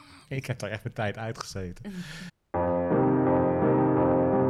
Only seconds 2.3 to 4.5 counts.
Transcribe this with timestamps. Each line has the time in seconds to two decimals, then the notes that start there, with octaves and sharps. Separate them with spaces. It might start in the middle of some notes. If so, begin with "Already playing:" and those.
2.54 F2
2.90 C3 D#3
3.26 F2
3.62 C3 D#3
3.97 F2
4.33 C3